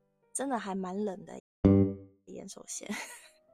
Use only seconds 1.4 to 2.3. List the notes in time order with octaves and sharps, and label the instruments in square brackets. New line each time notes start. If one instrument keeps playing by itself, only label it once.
[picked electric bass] G2